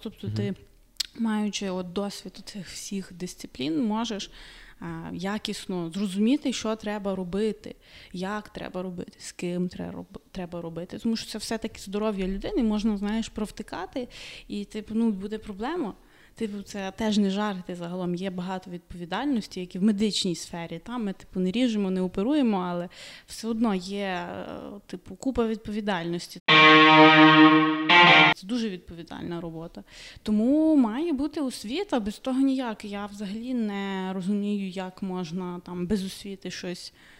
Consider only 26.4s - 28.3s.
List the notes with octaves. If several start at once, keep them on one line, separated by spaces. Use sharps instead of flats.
D#3
F3
D#3